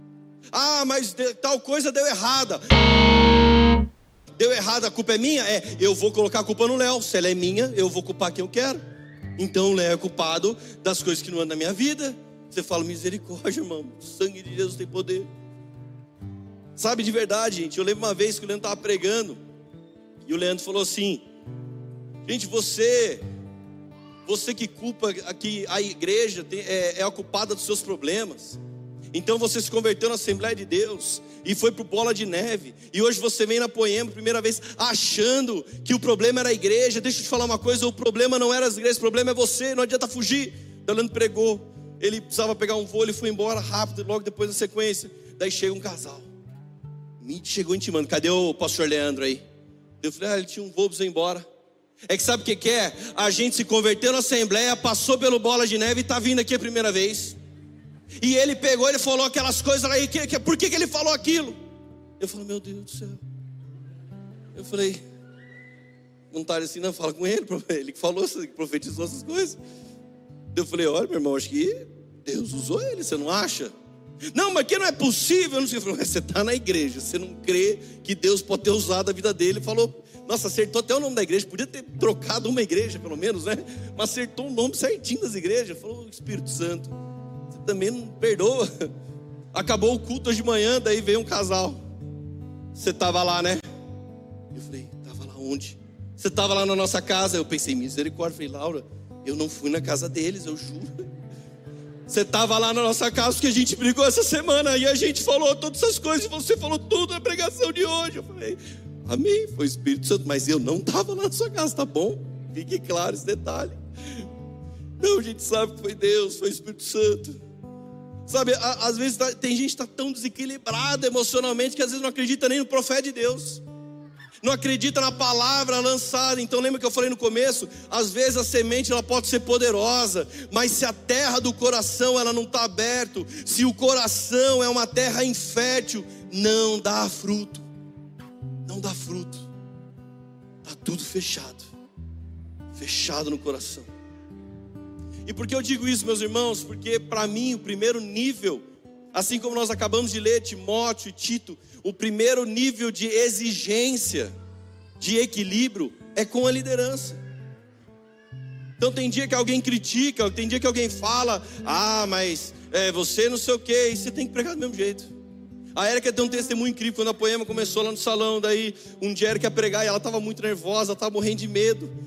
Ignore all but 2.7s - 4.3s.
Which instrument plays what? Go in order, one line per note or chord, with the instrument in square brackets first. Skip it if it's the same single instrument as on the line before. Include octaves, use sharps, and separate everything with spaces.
[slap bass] C#2 G#3 [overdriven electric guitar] A#3 C#5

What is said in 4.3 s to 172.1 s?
Deu errada, a culpa é minha? É, eu vou colocar a culpa no Léo. Se ela é minha, eu vou culpar quem eu quero. Então o Léo é culpado das coisas que não andam na minha vida. Você fala, misericórdia, irmão. O sangue de Jesus tem poder. Sabe de verdade, gente. Eu lembro uma vez que o Leandro estava pregando. E o Leandro falou assim: Gente, você. Você que culpa que a igreja é, é culpada dos seus problemas. Então você se converteu na Assembleia de Deus e foi para Bola de Neve. E hoje você vem na Poema, primeira vez, achando que o problema era a igreja. Deixa eu te falar uma coisa: o problema não era as igrejas, o problema é você. Não adianta fugir. Dalando pregou. Ele precisava pegar um voo, ele foi embora rápido, logo depois da sequência. Daí chega um casal. Me chegou intimando: cadê o pastor Leandro aí? Eu falei: ah, ele tinha um voo, precisou ir embora. É que sabe o que, que é? A gente se converteu na Assembleia, passou pelo Bola de Neve e está vindo aqui a primeira vez. E ele pegou, ele falou aquelas coisas e que, que, por que, que ele falou aquilo? Eu falei, meu Deus do céu. Eu falei, não está assim, não, fala com ele, ele que falou, que profetizou essas coisas. Eu falei, olha, meu irmão, acho que Deus usou ele, você não acha? Não, mas que não é possível, eu não sei. Falei, você está na igreja, você não crê que Deus pode ter usado a vida dele. Ele falou, nossa, acertou até o nome da igreja, podia ter trocado uma igreja, pelo menos, né? Mas acertou o nome certinho das igrejas. Falou, Espírito Santo também não perdoa. Acabou o culto hoje de manhã, daí veio um casal. Você estava lá, né? Eu falei, estava lá onde? Você estava lá na nossa casa. Eu pensei, misericórdia. Eu falei, Laura, eu não fui na casa deles, eu juro. Você estava lá na nossa casa que a gente brigou essa semana e a gente falou todas essas coisas e você falou tudo na pregação de hoje. Eu falei, amém, foi o Espírito Santo, mas eu não estava lá na sua casa, tá bom? Fique claro esse detalhe. Não, a gente sabe que foi Deus, foi o Espírito Santo. Sabe, às vezes tá, tem gente que está tão desequilibrada emocionalmente que às vezes não acredita nem no profeta de Deus. Não acredita na palavra lançada. Então lembra que eu falei no começo? Às vezes a semente ela pode ser poderosa, mas se a terra do coração ela não está aberta, se o coração é uma terra infértil, não dá fruto. Não dá fruto. Está tudo fechado. Fechado no coração. E por que eu digo isso, meus irmãos? Porque para mim o primeiro nível Assim como nós acabamos de ler Timóteo e Tito, o primeiro nível de exigência, de equilíbrio, é com a liderança. Então tem dia que alguém critica, tem dia que alguém fala, ah, mas é, você não sei o que, e você tem que pregar do mesmo jeito. A Erika tem um testemunho incrível quando a poema começou lá no salão. Daí um dia a ia pregar e ela estava muito nervosa, estava morrendo de medo.